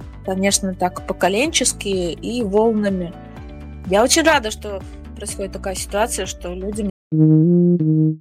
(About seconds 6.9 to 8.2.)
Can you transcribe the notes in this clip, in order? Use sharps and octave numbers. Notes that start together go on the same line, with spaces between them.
D#3
F3
D#3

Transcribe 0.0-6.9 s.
конечно, так поколенчески и волнами. Я очень рада, что происходит такая ситуация, что людям